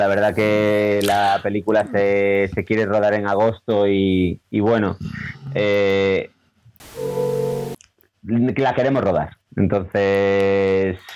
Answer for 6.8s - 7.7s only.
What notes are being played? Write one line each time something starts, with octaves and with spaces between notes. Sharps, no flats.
C#3 F#3 A#3 A4 B4